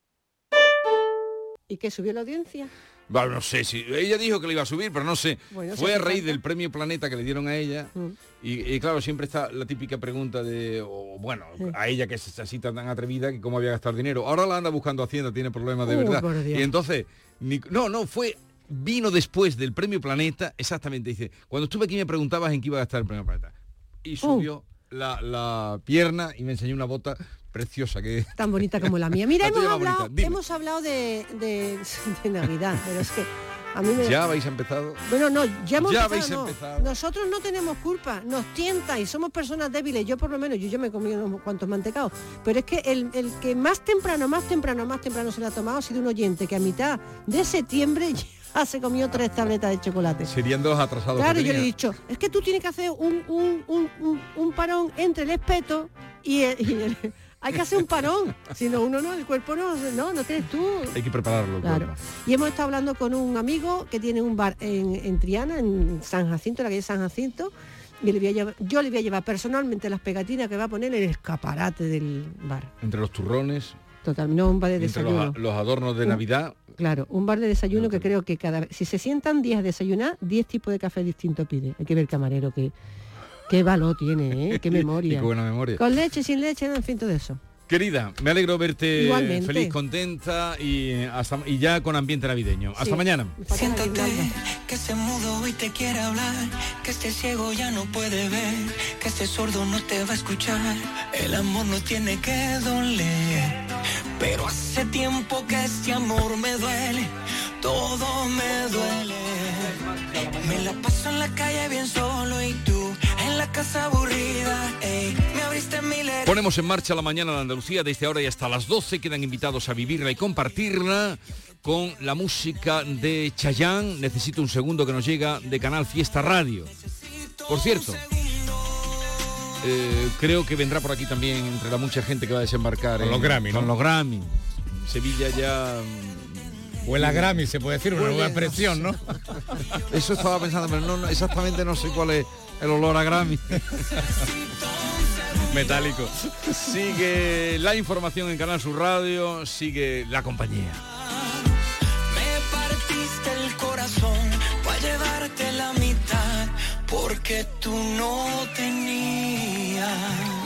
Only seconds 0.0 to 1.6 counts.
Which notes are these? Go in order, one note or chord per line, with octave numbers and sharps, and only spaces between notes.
D5
A4